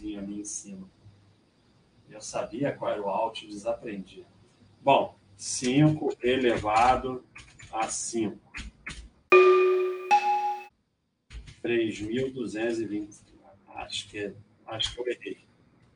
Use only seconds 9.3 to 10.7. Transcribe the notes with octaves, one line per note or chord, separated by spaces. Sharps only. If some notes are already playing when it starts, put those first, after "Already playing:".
F#4
G#5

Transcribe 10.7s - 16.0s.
3.220. Acho que, acho que eu errei.